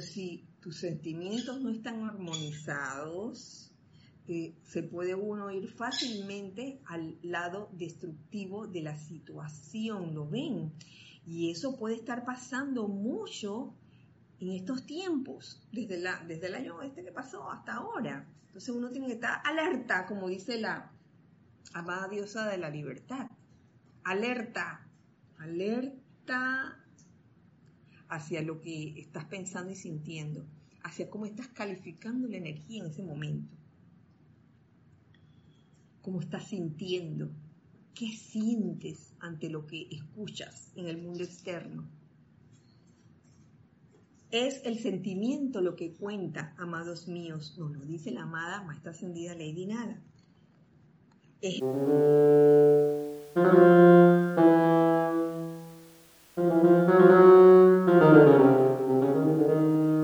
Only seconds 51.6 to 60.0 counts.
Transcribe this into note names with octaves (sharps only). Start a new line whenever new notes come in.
C3
C#3
D3
F3
F#3
F3
E3
F3
E3
F3
F#3
F3
F#3
F3
D#3
D3
C#3
C3
C3
C#3
D#3
D#3
D3
D#3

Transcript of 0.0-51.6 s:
si tus sentimientos no están armonizados, eh, se puede uno ir fácilmente al lado destructivo de la situación, ¿lo ven? Y eso puede estar pasando mucho en estos tiempos, desde, el año este que pasó hasta ahora. Entonces uno tiene que estar alerta, como dice la amada diosa de la libertad. Alerta, alerta hacia lo que estás pensando y sintiendo, hacia cómo estás calificando la energía en ese momento. Cómo estás sintiendo, qué sientes ante lo que escuchas en el mundo externo es el sentimiento lo que cuenta, amados míos, nos lo dice la amada Maestra Ascendida Lady Nada. Es